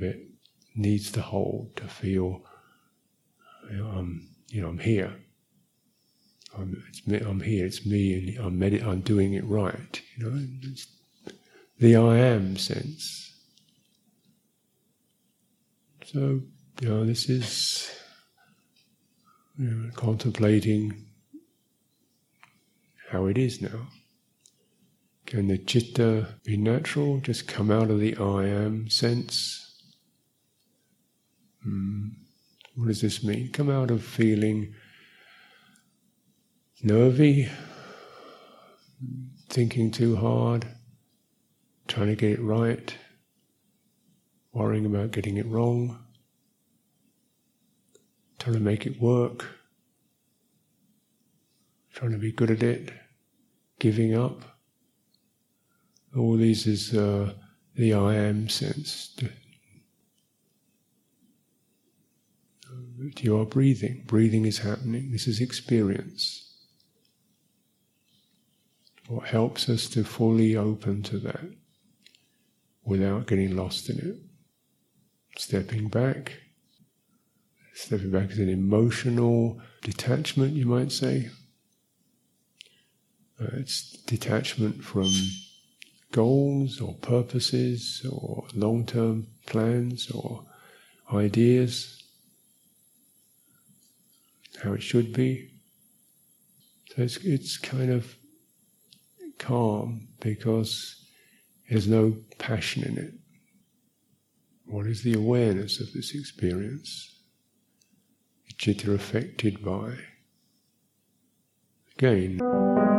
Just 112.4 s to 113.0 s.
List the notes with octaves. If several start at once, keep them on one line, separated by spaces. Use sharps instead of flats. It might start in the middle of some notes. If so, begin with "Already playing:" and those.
Already playing: B3
G3
G#3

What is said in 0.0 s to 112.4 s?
bit needs to hold to feel, you know, I'm, you know, I'm here. I'm, me, I'm here. It's me, and I'm med- I'm doing it right. You know, it's the I am sense. So, you know, this is you know, contemplating how it is now. Can the chitta be natural? Just come out of the I am sense Mm. What does this mean? Come out of feeling nervy, thinking too hard, trying to get it right, worrying about getting it wrong, trying to make it work, trying to be good at it, giving up. All these is uh, the I am sense, you are breathing. Breathing is happening. This is experience. What helps us to fully open to that without getting lost in it. Stepping back. Stepping back is an emotional detachment, you might say. Uh, it's detachment from goals or purposes or long term plans or ideas how it should be. So it's, it's kind of calm because there's no passion in it. What is the awareness of this experience? The chitta affected by. Again,